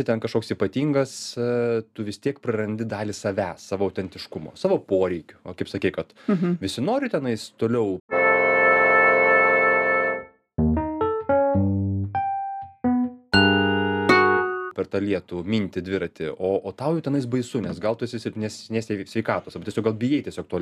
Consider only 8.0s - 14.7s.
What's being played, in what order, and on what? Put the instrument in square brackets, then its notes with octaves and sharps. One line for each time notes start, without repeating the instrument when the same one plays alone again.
[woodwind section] C2 F2 A3 A4
[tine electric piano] D#2
D#4
A4
C#4
G2
G5
B3
[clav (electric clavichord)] G2 [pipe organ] G#4 A#4 [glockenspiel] F#6 F7
[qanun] F#4 [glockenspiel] D#6 F#6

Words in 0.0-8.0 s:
ten kažkoks ypatingas e, tu vis tiek prarandi dalį savęs savo autentiškumo savo poreikių. O kaip sakei kad mhm. visi nori tenais toliau